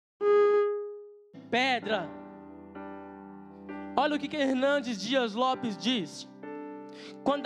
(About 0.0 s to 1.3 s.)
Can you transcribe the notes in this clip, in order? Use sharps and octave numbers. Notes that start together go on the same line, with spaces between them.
G#4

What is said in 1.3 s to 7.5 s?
pedra, olha o que, que Hernandes Dias Lopes diz. Quando